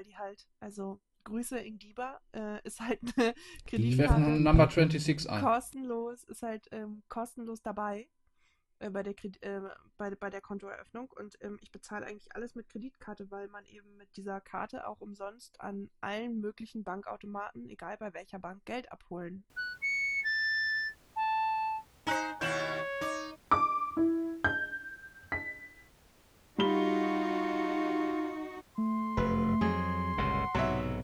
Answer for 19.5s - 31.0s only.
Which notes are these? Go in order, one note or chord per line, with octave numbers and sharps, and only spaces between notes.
F#6
C#7
A6
A5
D#4 C5 G#5 A#5 F#6
D#2 B2 E4 C#5 G6 E7 F#7
D#4 D6
D6
E4
G6
B6
G3 D#4 F4 F#4 B5 G7
A3 C6
F1 F#2 B4
F2 F#3 G#4
G1 C#2 A#2 F#5
B1 G#2 C3 F#3 E5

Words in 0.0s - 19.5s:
die halt, also Grüße in Diba, äh, ist halt eine ich werfe Kreditkarte. nur Number 26 ein. kostenlos, ist halt ähm, kostenlos dabei äh, bei, der Kredit, äh, bei, bei der Kontoeröffnung und ähm, ich bezahle eigentlich alles mit Kreditkarte, weil man eben mit dieser Karte auch umsonst an allen möglichen Bankautomaten, egal bei welcher Bank, Geld abholen